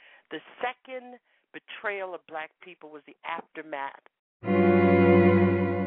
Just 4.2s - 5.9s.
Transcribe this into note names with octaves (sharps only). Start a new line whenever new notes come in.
G2 F#3 C#4 F4 B4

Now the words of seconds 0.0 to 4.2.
The second betrayal of black people was the aftermath